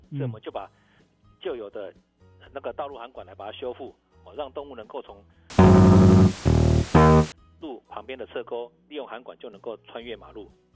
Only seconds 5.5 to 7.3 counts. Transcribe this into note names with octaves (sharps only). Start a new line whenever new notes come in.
G#1 F#2
D#1
D#2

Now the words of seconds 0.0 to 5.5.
所以我们就把旧有的那个道路涵管来把它修复，哦，让动物能够从